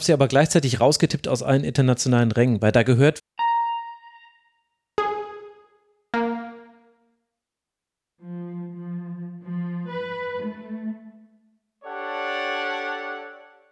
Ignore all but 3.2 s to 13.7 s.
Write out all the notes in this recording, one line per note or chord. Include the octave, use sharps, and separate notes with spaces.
A#5
G#4
A#3
F3
F3
F3
B4
A3
D4 G4 A4 C#5 D5 F#5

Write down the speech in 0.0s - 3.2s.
sie aber gleichzeitig rausgetippt aus allen internationalen Rängen, weil da gehört